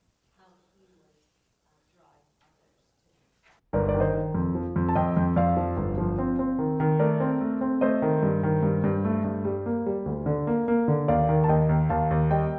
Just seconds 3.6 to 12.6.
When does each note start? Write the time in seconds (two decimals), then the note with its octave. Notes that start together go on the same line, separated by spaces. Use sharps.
3.73 G1 A#4 D5
3.89 D5
3.94 D#3
4.00 C5 D#5
4.14 D#3
4.34 F2
4.55 F3
4.76 F2
4.89 A5
4.95 F2 D#5 G5
5.17 F2
5.36 F2 D5 F5
5.57 F3
5.77 G1
5.98 F3
6.18 C4
6.39 C4
6.59 D#3
6.80 D#3
6.99 A3 A#4 D5
7.20 C4
7.41 A3
7.61 C4
7.81 A3 C5 D#5
8.02 D#3
8.23 G2
8.43 D#3
8.63 G2
8.84 G2
9.05 A3
9.24 G2
9.45 G3
9.66 A#3
9.86 G3
10.06 D2
10.26 D3
10.47 A#3
10.68 A#3
10.88 D3
11.08 D#2 D5 F5
11.29 D#3
11.44 A5
11.48 D#2 D#5 G5
11.69 D#2
11.89 D#2 F5 A5
12.11 D#2
12.30 G3 D#5 G5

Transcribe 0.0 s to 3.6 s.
how he was, uh, drawing others to himself.